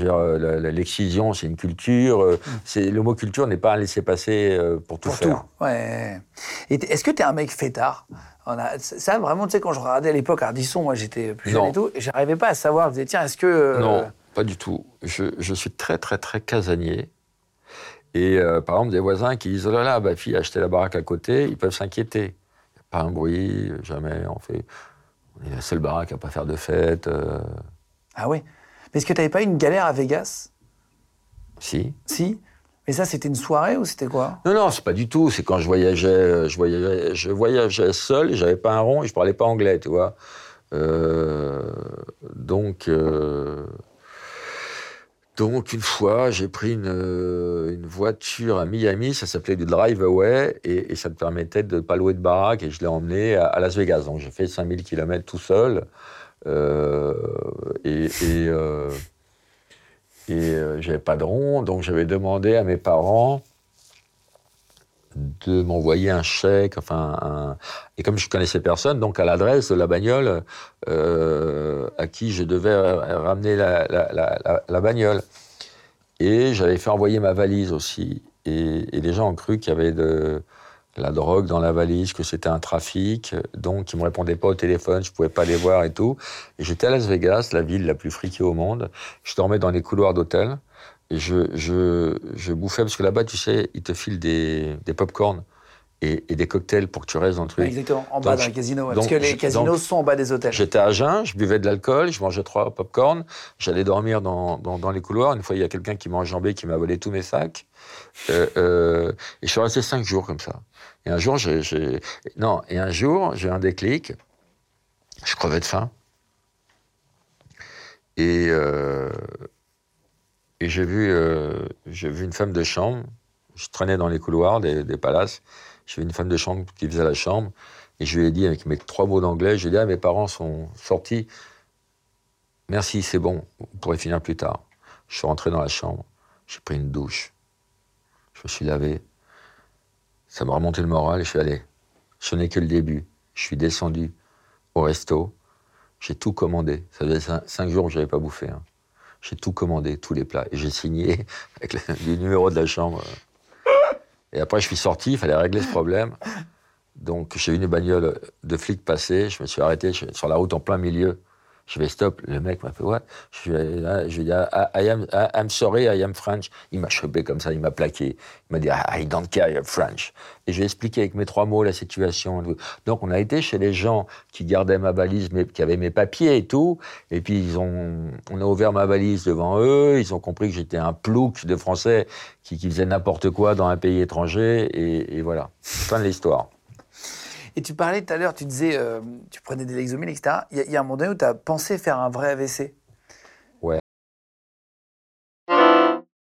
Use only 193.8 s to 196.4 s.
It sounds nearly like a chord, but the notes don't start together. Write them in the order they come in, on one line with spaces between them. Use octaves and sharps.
F3 D4 B3 E4